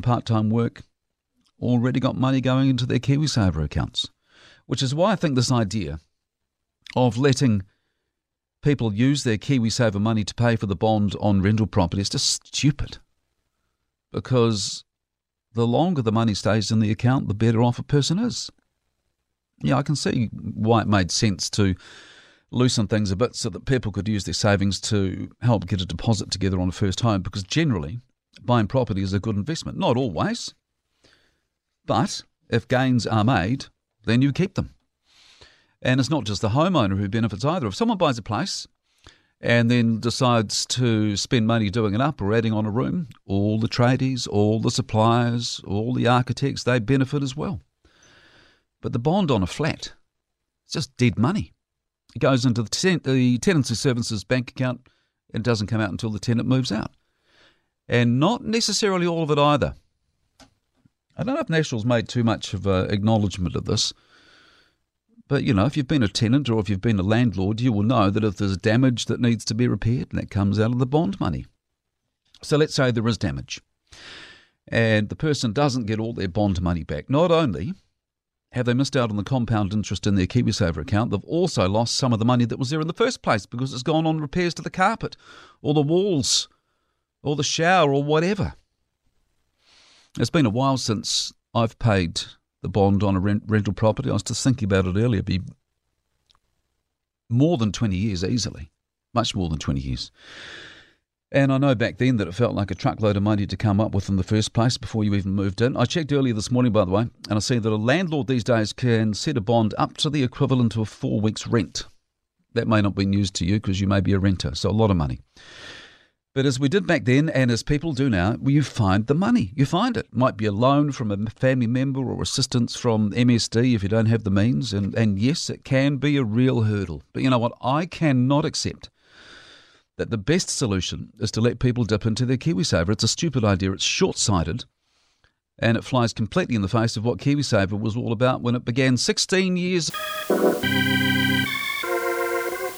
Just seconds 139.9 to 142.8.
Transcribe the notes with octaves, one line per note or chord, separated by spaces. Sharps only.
D#5 G#6
F#3 G#3 B3 D4 E4 F#4
G2 C3 G5 B5 G6
C#6 A6
F4 A#4 C5
F#4 C5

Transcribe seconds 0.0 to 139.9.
part time work, already got money going into their KiwiSaver accounts, which is why I think this idea of letting people use their KiwiSaver money to pay for the bond on rental property is just stupid. Because the longer the money stays in the account, the better off a person is. Yeah, I can see why it made sense to loosen things a bit so that people could use their savings to help get a deposit together on a first home because generally buying property is a good investment. Not always. But if gains are made, then you keep them. And it's not just the homeowner who benefits either. If someone buys a place and then decides to spend money doing it up or adding on a room, all the tradies, all the suppliers, all the architects, they benefit as well. But the bond on a flat, it's just dead money. It goes into the, ten- the tenancy services bank account and doesn't come out until the tenant moves out. And not necessarily all of it either. I don't know if National's made too much of an acknowledgement of this, but you know, if you've been a tenant or if you've been a landlord, you will know that if there's damage that needs to be repaired, that comes out of the bond money. So let's say there is damage, and the person doesn't get all their bond money back. Not only have they missed out on the compound interest in their KiwiSaver account, they've also lost some of the money that was there in the first place because it's gone on repairs to the carpet or the walls or the shower or whatever. It's been a while since I've paid the bond on a rent, rental property. I was just thinking about it earlier. It'd be more than 20 years easily, much more than 20 years. And I know back then that it felt like a truckload of money to come up with in the first place before you even moved in. I checked earlier this morning, by the way, and I see that a landlord these days can set a bond up to the equivalent of four weeks' rent. That may not be news to you because you may be a renter, so a lot of money. But as we did back then, and as people do now, you find the money. You find it. Might be a loan from a family member or assistance from MSD if you don't have the means. And, and yes, it can be a real hurdle. But you know what? I cannot accept that the best solution is to let people dip into their KiwiSaver. It's a stupid idea. It's short sighted. And it flies completely in the face of what KiwiSaver was all about when it began 16 years